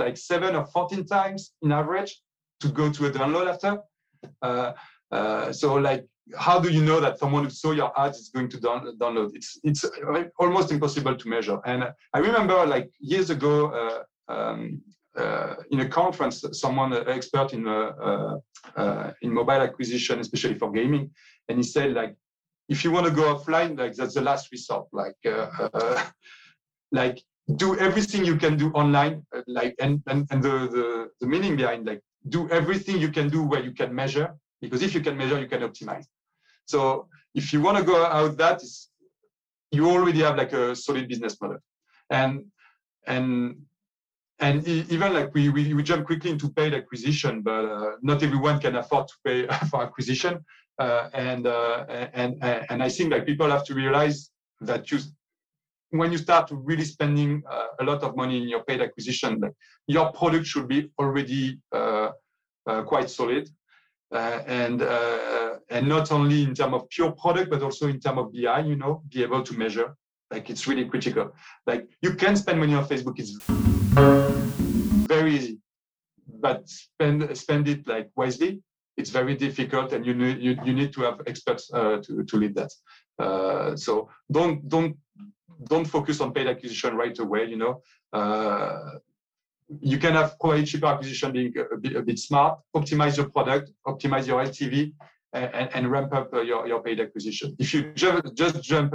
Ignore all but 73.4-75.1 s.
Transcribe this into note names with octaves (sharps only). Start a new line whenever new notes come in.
G#2
G2
C3
C#3
D#3
F3
G3
G#3